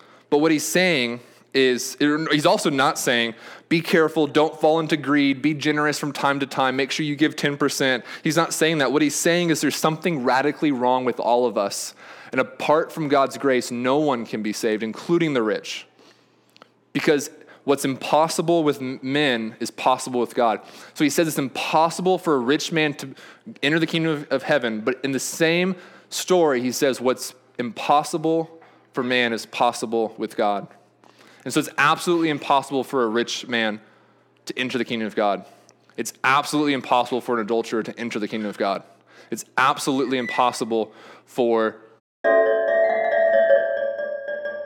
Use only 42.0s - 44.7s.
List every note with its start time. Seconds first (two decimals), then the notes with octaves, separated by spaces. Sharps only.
42.24 C#4 F#4 A4 C#5 D5 E5
42.46 C#5 D#5
42.68 D5 E5
42.84 F#5
42.89 D#5 F5
43.04 F5
43.11 D5 E5
43.27 E5
43.33 C#5 D#5
43.50 C#5
43.56 D5
43.77 D5
43.98 D5
44.28 D5
44.45 D5